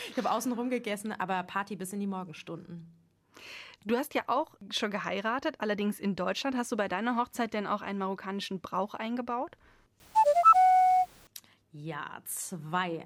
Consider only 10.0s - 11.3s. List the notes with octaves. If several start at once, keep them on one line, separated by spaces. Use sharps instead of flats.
A5
D5
F5
E6
F#5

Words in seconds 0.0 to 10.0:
Ich habe außen rum gegessen, aber Party bis in die Morgenstunden. Du hast ja auch schon geheiratet, allerdings in Deutschland. Hast du bei deiner Hochzeit denn auch einen marokkanischen Brauch eingebaut?